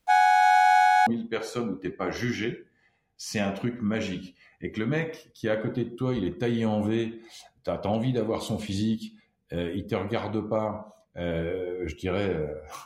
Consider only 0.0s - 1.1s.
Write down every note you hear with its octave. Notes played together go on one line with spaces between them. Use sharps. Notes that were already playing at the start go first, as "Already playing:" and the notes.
F#5 G#5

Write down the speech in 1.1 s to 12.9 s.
1000 personnes où t'es pas jugé, c'est un truc magique. Et que le mec qui est à côté de toi, il est taillé en V, t'as as envie d'avoir son physique, euh, il te regarde pas, euh, je dirais, euh,